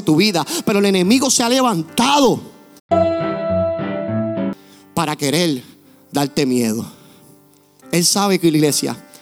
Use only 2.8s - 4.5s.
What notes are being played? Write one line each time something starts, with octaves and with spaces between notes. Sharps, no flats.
F#2 E4
E3 G3 D4 G4
F#2
E3 G3 D4 G4
A2
G3 C#4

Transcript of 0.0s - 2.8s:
tu vida, pero el enemigo se ha levantado